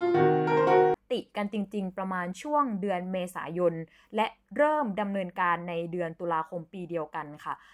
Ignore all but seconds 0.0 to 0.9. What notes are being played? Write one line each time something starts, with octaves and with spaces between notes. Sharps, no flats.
F4
C3 D#3 F#4
A#4
C5
F#4 A#4